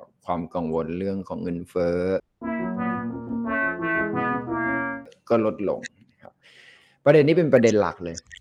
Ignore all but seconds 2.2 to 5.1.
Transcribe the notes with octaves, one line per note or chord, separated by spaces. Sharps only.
A#3 E4
F#3
A#2 B3
A#2
A#3
A#3
A3 C#4
F3
E3 A3
G#3
B2 B3
B2
A#3 E4
C#4